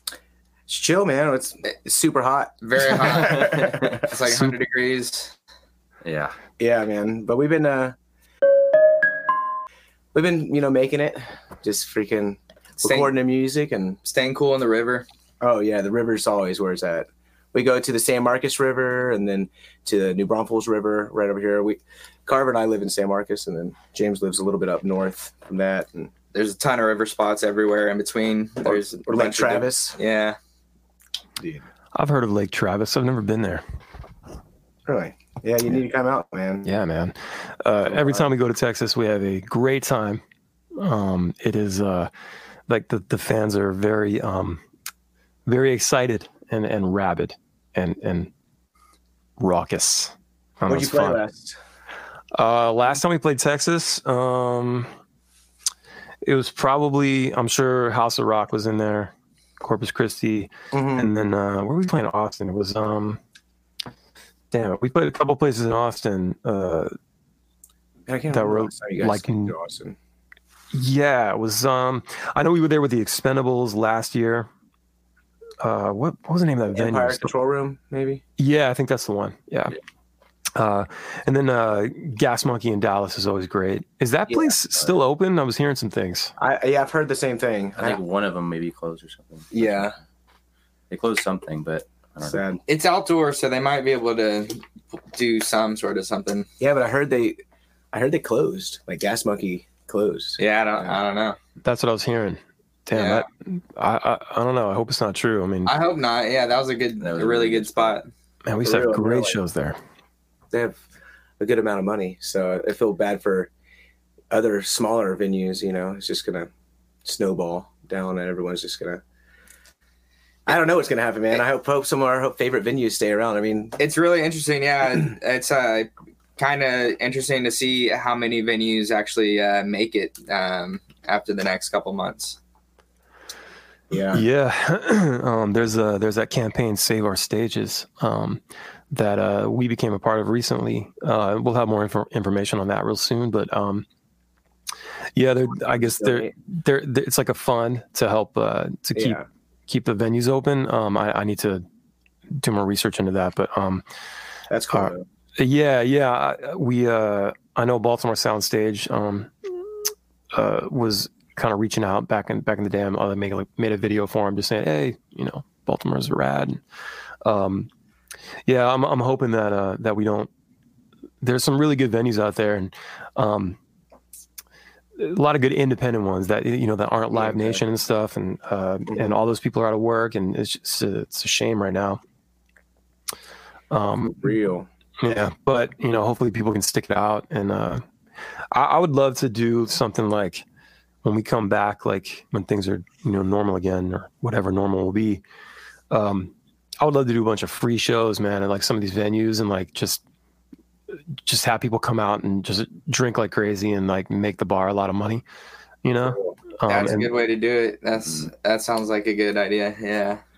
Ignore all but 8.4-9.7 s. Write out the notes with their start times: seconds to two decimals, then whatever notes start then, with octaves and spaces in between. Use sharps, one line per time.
8.42 C#5
8.73 D#5
9.03 G#6
9.29 C6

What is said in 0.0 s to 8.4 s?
It's chill, man. It's, it's super hot. Very hot. it's like 100 degrees. Yeah. Yeah, man. But we've been uh